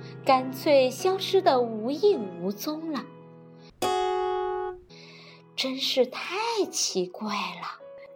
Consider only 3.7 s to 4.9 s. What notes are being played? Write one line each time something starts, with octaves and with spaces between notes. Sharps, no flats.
F#4 G#4